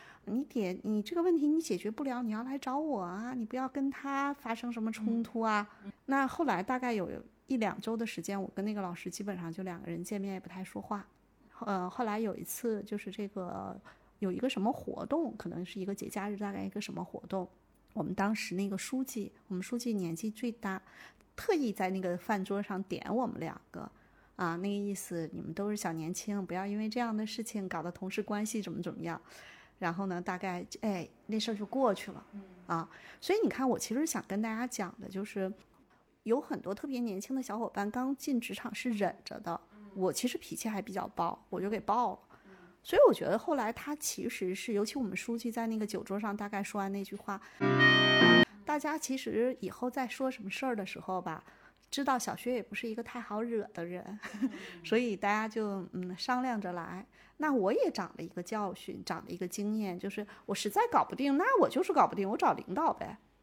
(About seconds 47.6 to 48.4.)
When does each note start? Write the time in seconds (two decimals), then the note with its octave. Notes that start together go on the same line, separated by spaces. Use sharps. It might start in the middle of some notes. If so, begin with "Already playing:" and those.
Already playing: C3 G3 D4 F4
47.79 D#5
48.20 A#2 F3 C4 D#4